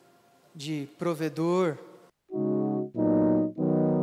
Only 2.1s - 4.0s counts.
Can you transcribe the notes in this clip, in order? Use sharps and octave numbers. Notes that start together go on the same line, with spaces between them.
C#3 G#3 D#4 F#4
A#2 F#3 B3 D#4
D#3 F#3 B3 D#4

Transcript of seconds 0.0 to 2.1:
de provedor,